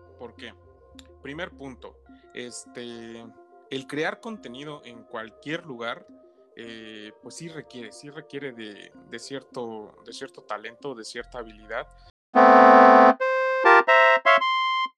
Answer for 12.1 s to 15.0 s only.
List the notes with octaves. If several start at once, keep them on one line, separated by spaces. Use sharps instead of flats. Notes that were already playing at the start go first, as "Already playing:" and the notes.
A3 B3 C4
C5
F4 G4 A#4 A5
C5 E5 A#5
C#5 E5 F5 C6
C6